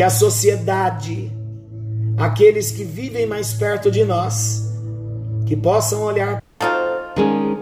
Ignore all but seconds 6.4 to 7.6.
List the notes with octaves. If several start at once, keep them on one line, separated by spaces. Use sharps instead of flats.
F3 C4 D#4 F4 F#4 A4
D#3 G#3 C#4 D4 G#4